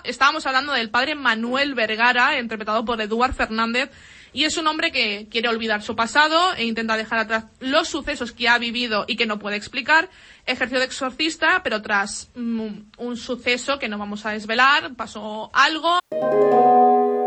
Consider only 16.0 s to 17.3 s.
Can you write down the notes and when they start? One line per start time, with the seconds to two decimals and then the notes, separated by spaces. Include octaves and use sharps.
16.12 D#5
16.22 C4
16.32 G#4
16.42 D5
16.52 B3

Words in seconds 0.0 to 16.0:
Estábamos hablando del padre Manuel Vergara, interpretado por Eduard Fernández, y es un hombre que quiere olvidar su pasado e intenta dejar atrás los sucesos que ha vivido y que no puede explicar. Ejerció de exorcista, pero tras mm, un suceso que no vamos a desvelar, pasó algo